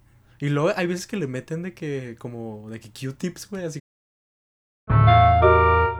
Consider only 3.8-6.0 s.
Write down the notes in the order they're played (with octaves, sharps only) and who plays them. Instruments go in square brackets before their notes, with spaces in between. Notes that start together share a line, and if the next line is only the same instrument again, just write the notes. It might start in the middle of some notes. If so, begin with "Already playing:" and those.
[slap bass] D1 C#3 [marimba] A2 [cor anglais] A3
[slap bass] E2 [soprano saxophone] F5
[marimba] F#4 G4 D#5 [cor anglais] A#4 [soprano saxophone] D6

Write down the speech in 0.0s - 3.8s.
Y luego hay veces que le meten de que, como, de que Q-tips, güey, así